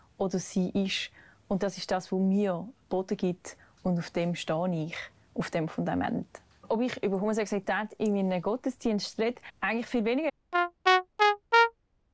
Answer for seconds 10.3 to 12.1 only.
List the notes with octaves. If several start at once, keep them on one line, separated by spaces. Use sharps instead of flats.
F4
F#4
G#4
A#4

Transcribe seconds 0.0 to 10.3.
oder sie ist. Und das ist das, was mir Boden gibt und auf dem stehe ich, auf dem Fundament. Ob ich über Homosexualität in einem Gottesdienst rede, eigentlich viel weniger.